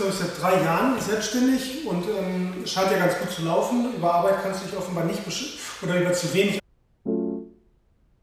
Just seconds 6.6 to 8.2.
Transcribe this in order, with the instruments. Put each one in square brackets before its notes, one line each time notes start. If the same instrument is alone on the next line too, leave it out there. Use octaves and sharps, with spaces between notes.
[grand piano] F#3 A3 C#4 F4 A4